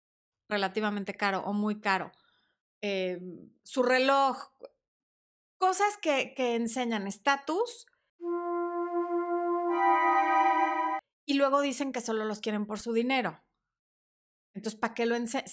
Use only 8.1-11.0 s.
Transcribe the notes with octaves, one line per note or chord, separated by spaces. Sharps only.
F4
D#4 G5 B5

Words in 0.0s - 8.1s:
relativamente caro o muy caro, eh, su reloj, cosas que, enseñan estatus